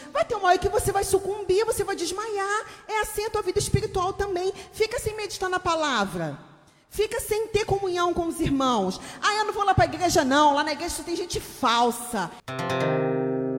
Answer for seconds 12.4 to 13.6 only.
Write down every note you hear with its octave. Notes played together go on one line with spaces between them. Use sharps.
C3
F3
C3
D#3